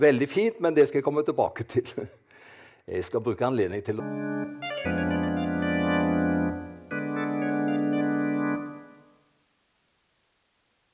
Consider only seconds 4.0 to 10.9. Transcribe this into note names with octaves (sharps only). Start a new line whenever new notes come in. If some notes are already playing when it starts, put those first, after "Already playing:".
Already playing: C#3 G#3 D4
F5
D5
C#5
F2 F3 G#3 B3 D4 B4
C#5
D5
D5
F5
D5
D3 G#3 B3 D4 B4
A4
C#5
F5
D5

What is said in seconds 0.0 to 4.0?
veldig fint, men det skal jeg komme tilbake til. Jeg skal bruke anledning til